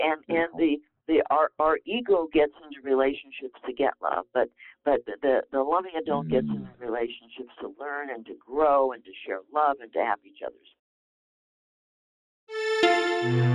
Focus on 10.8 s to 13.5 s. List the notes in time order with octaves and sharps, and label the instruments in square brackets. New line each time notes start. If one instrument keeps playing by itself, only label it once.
[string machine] A4 A6
[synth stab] F4
[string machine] B2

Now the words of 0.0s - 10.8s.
And beautiful. and the the our our ego gets into relationships to get love, but but the the loving adult gets into mm. relationships to learn and to grow and to share love and to have each other's